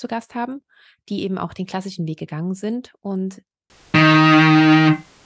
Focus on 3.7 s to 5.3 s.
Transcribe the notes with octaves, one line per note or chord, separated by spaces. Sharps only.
D#3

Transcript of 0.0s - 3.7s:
zu Gast haben, die eben auch den klassischen Weg gegangen sind und